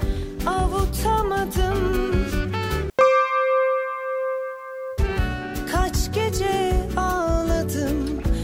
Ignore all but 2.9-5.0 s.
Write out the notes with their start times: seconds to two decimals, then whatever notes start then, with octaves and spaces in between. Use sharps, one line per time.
2.99 C5 D6